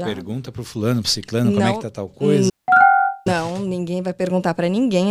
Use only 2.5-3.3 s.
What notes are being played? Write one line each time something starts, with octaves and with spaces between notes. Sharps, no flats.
F#5 G5 F6 F#6